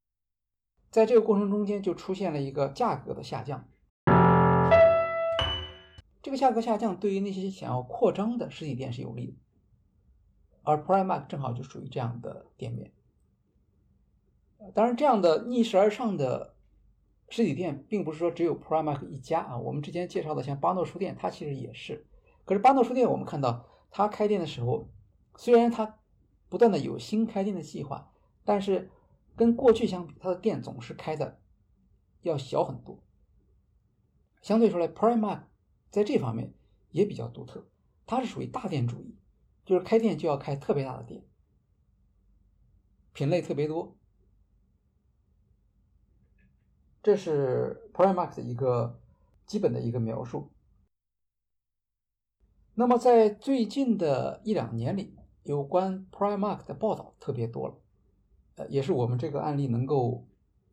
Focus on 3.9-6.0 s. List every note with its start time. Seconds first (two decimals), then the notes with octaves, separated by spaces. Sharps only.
4.07 F1
4.71 E5
5.39 F#7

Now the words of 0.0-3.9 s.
在这个过程中间，就出现了一个价格的下降。